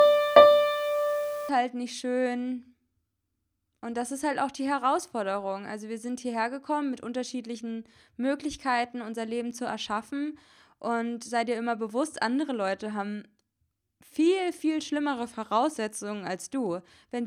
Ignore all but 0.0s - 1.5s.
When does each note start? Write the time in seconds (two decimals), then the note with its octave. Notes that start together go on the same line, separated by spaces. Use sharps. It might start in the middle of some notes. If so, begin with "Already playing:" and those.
Already playing: D5
0.36 D5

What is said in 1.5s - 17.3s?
halt nicht schön. Und das ist halt auch die Herausforderung. Also wir sind hierher gekommen mit unterschiedlichen Möglichkeiten, unser Leben zu erschaffen. Und sei dir immer bewusst, andere Leute haben viel, viel schlimmere Voraussetzungen als du. Wenn